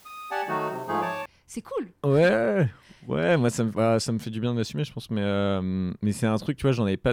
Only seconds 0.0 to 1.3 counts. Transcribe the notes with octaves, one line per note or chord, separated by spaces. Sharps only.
D#6
G4 D5 F#5 G#5 A5
D#3 F#3 A3 D#4 F#4
C3
G#2 F3 A3 D#4 G#4
C#5 A5 D6